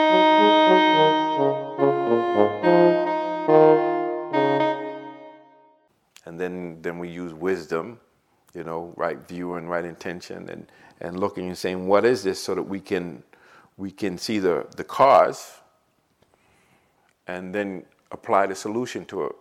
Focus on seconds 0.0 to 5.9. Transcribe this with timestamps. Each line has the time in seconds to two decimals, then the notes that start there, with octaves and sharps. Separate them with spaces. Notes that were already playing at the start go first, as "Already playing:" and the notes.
Already playing: D#4
0.11 F#3
0.39 G#3
0.67 F#3
0.94 D#3
1.37 C#3
1.79 C#3 F4
2.07 A#2
2.35 G#2
2.63 F3 D#4
3.06 D#4
3.48 D#3 F4
4.32 C#3 D#4
4.60 D#4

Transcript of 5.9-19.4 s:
and then then we use wisdom, you know, right view and right intention, and and looking and saying, what is this, so that we can we can see the the cause, and then apply the solution to it.